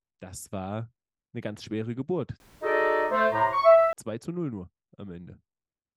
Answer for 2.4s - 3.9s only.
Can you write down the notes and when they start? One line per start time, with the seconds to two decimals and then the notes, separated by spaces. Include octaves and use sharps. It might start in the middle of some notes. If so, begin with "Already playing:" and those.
2.62 D#4 F#4 G#4 A4 D5 D#5
3.11 A3 A4 C5
3.32 A2 C3 C5 A#5
3.53 C#6
3.65 E5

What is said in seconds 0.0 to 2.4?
das war eine ganz schwere Geburt.